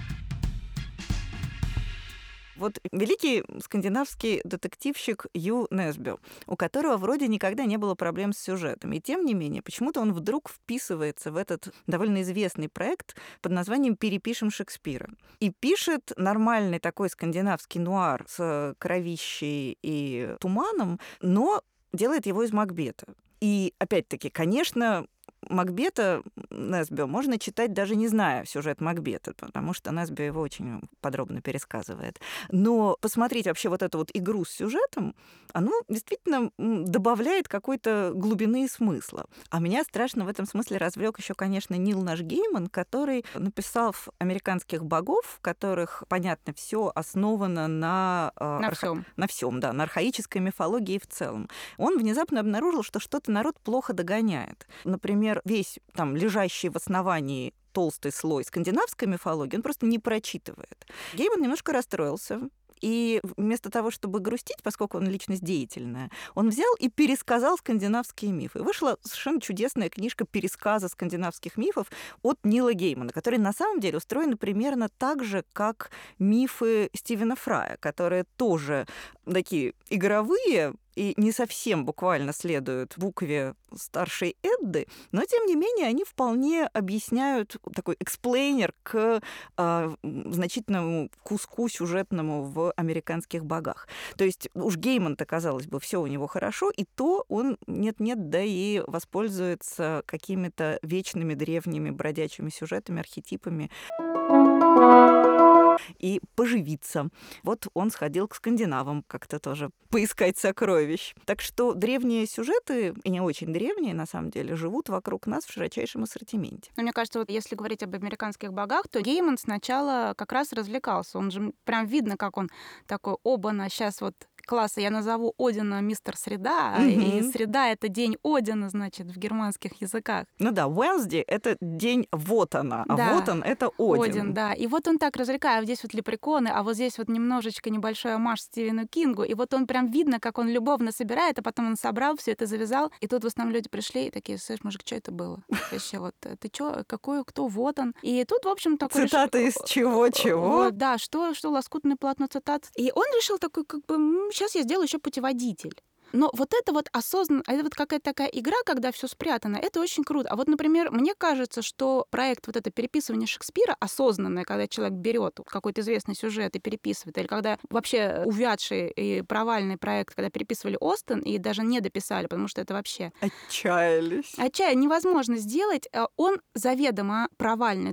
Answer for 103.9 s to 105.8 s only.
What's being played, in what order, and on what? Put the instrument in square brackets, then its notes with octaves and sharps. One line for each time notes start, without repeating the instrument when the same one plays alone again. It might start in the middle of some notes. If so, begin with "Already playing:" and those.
Already playing: [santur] E5
E4
C#5
[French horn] C#4 [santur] E4
[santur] C#5
E4
[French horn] B3 [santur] C#5
[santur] E5
E5
B4
E4
E4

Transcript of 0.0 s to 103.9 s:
Вот великий скандинавский детективщик Ю Несбю, у которого вроде никогда не было проблем с сюжетом. И тем не менее, почему-то он вдруг вписывается в этот довольно известный проект под названием «Перепишем Шекспира». И пишет нормальный такой скандинавский нуар с кровищей и туманом, но делает его из Макбета. И опять-таки, конечно, Макбета Несбио можно читать даже не зная сюжет Макбета, потому что Несбио его очень подробно пересказывает. Но посмотреть вообще вот эту вот игру с сюжетом, оно действительно добавляет какой-то глубины и смысла. А меня страшно в этом смысле развлек еще, конечно, Нил наш Гейман, который написал «Американских богов», в которых, понятно, все основано на... Э, на арха... всем. На всем, да, на архаической мифологии в целом. Он внезапно обнаружил, что что-то народ плохо догоняет. Например, например, весь там лежащий в основании толстый слой скандинавской мифологии, он просто не прочитывает. Гейман немножко расстроился, и вместо того, чтобы грустить, поскольку он личность деятельная, он взял и пересказал скандинавские мифы. Вышла совершенно чудесная книжка пересказа скандинавских мифов от Нила Геймана, которые на самом деле устроены примерно так же, как мифы Стивена Фрая, которые тоже такие игровые, и не совсем буквально следуют букве старшей Эдды, но тем не менее они вполне объясняют такой explainer к э, значительному куску сюжетному в американских богах. То есть уж Гейман-то, казалось бы, все у него хорошо, и то он нет-нет, да и воспользуется какими-то вечными древними бродячими сюжетами, архетипами